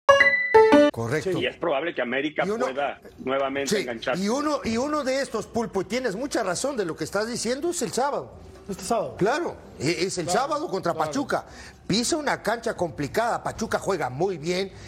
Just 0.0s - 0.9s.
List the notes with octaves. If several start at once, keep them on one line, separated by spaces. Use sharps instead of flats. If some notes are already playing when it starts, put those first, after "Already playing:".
C#5
B6
A4
D4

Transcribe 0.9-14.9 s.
Correcto. Y es probable que América pueda nuevamente engancharse. Y uno, y uno de estos, Pulpo, y tienes mucha razón de lo que estás diciendo, es el sábado. Este sábado. Claro, e-, es el sábado contra Pachuca. Pisa una cancha complicada, Pachuca juega muy bien,